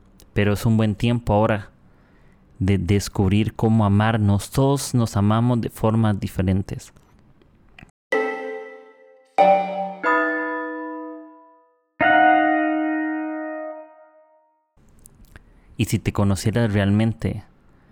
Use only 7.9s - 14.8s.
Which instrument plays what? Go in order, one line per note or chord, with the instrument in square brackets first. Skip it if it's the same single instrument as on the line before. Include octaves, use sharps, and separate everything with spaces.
[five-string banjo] C4 A4 C5 [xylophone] B6
[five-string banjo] F#3 D5 F#5 [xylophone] G5
[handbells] D#4 B4 E5 B5 D#6 A6
[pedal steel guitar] D#4 F5 F#5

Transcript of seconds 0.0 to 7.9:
pero es un buen tiempo ahora de descubrir cómo amarnos. Todos nos amamos de formas diferentes.